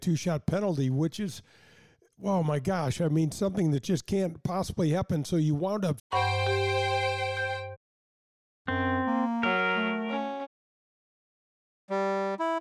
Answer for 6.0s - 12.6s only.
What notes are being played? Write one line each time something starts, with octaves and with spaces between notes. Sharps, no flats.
G2 C5 F#5 G5 C#6
G4
G6
F#2 C4
A#3
F#3 A#4
A3
C#4
G3
E4